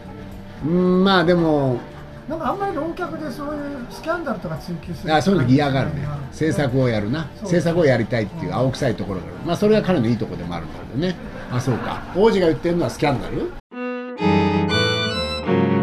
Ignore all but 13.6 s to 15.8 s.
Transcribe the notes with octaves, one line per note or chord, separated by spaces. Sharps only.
B3
F#2 E3 G3 D#4 G#4 A4
A2 A3 B4 D6 F#6
D#2 C5 E6
G#2 C#3 F3 F#3 A#3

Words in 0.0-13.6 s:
うんまあでもなんかあんまり論客でそういうスキャンダルとか追求するあそういうの嫌がるね。政策をやるな。政策をやりたいっていう青臭いところがある。まあそれが彼のいいところでもあるんだけどね。あそうか。王子が言ってるのはスキャンダル？